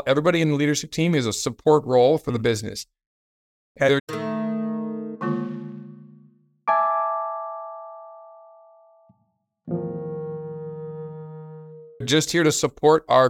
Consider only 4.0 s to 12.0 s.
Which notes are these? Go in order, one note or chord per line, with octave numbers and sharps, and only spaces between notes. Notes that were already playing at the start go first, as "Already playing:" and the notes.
D#3 A3
D3 D#3 G#3 A#3 F4
E5 G#5 A5 D6
E2 A2 D#3 F3